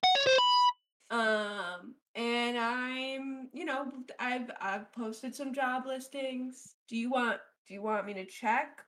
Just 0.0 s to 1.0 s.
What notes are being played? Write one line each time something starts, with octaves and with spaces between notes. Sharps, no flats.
F#5
C#5
C5
B5